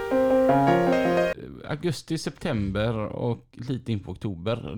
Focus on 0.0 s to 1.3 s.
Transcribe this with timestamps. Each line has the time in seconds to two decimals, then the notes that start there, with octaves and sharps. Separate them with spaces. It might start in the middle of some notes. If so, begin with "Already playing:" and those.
Already playing: G4 A#4
0.11 C4
0.30 C4
0.49 C#3
0.67 F3 A#4 C#5
0.87 C4
0.92 C5 D#5
1.05 F3
1.17 C5 D#5